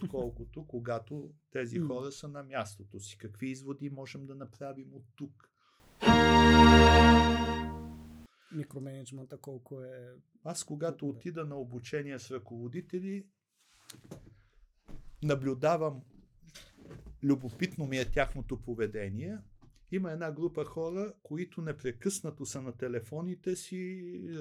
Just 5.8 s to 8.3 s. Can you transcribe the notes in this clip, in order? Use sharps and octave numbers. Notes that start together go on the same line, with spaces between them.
D#2 A#3 A#5